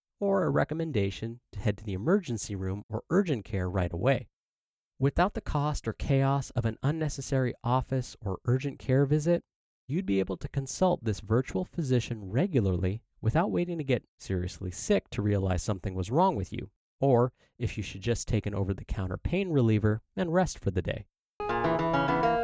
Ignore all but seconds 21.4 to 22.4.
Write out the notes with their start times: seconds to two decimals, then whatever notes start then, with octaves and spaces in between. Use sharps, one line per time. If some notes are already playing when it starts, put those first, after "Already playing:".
Already playing: G#4
21.49 A#2
21.64 E3
21.79 E3
21.93 C#3 C#4
22.08 E3 B3
22.23 A#3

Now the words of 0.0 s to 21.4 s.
or a recommendation to head to the emergency room or urgent care right away. Without the cost or chaos of an unnecessary office or urgent care visit, you'd be able to consult this virtual physician regularly without waiting to get seriously sick to realize something was wrong with you, or if you should just take an over the counter pain reliever and rest for the day.